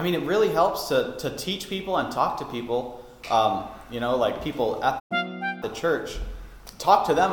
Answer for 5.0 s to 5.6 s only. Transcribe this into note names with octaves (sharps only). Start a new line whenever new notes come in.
F#3 B3 E4 F5
G5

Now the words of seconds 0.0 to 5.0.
I mean, it really helps to, to teach people and talk to people, um, you know, like people at